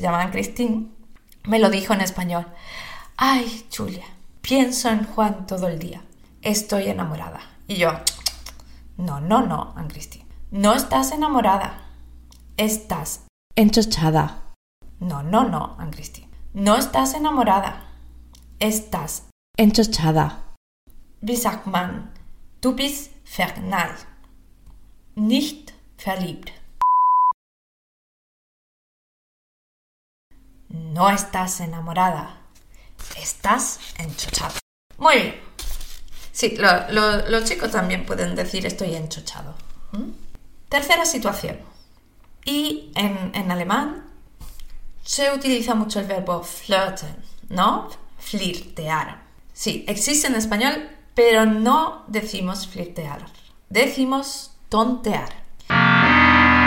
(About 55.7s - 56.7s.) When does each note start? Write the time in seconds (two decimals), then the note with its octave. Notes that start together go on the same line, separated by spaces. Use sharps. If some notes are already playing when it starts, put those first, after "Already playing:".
Already playing: F2 C3 F3 A#3
56.01 E2 B2 G3 B3 D4 D#4